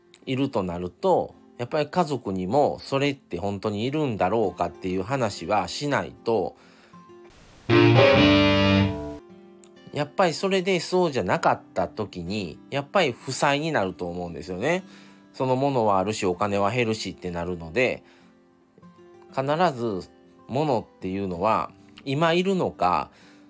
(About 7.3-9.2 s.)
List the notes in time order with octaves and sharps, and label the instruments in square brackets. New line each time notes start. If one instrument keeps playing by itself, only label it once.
[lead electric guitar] A#2 [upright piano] D3 F4
[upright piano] C4 G4 C#5 [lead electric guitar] G#4 C5
[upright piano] D2 [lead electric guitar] G2 D5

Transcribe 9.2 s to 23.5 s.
やっぱりそれでそうじゃなかった時にやっぱり負債になると思うんですよね。そのものはあるしお金は減るしってなるので必ず物っていうのは今いるのか